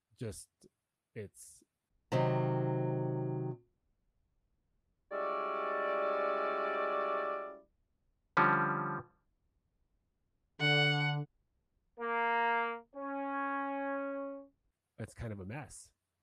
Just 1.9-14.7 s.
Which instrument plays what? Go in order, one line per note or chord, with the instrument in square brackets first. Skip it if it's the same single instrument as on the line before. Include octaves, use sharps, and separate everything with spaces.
[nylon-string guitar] C3 D#3 F#3 C4 D#4
[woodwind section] G3 G#3 C#4 E4 F#4 D5
[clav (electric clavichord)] D3 F3 G3 C#4
[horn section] D3 [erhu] F#5
[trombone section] A#3
C#4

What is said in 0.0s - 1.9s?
just it's